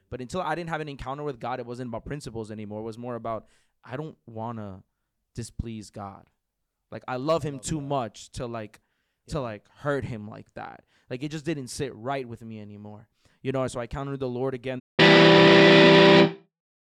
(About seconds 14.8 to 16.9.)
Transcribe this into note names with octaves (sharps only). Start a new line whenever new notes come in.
E3 G3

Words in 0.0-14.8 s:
But until I didn't have an encounter with God, it wasn't about principles anymore. It was more about I don't wanna displease God. Like I love him too much to like to like hurt him like that. Like it just didn't sit right with me anymore. You know, so I encountered the Lord again.